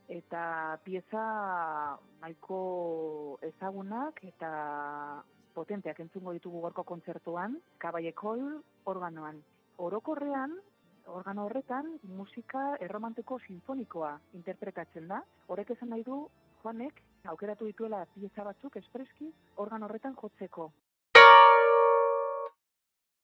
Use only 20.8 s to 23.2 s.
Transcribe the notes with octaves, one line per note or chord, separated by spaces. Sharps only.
A#4 C#5 D5